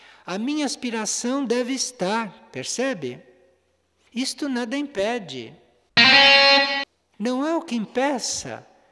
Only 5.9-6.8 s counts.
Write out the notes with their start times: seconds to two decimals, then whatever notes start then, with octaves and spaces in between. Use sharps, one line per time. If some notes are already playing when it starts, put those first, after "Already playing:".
5.98 A#3
6.05 C4
6.12 C#4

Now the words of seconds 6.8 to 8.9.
Não há o que impeça